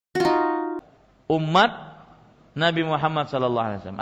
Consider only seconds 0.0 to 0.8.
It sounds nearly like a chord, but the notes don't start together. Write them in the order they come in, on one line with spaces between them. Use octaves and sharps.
F#4 F4 D#4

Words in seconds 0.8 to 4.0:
umat Nabi Muhammad sallallahu alaihi wasallam.